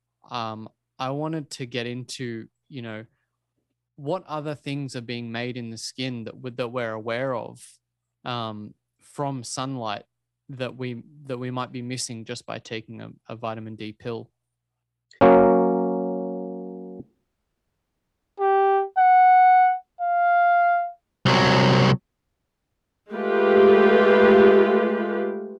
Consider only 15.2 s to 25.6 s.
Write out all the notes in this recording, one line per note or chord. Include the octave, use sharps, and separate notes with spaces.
F#3 A#3 C#4
G4
F#5
F5
C2 F#3
G#3 A3 F4 G4 B4